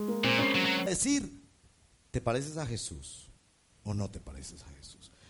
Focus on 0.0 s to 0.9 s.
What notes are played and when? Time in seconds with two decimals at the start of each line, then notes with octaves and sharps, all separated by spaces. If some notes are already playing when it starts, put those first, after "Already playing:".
Already playing: G#3
0.08 A#3
0.24 A#2 C4
0.39 C#4
0.55 F#3
0.65 F#3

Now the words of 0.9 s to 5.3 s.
decir, ¿te pareces a Jesús o no te pareces a Jesús?